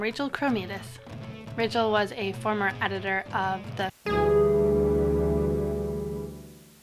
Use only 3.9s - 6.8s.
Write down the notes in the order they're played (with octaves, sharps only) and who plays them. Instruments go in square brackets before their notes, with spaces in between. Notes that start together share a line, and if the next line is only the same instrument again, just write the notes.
[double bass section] D2 E3 G3 [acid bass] G#4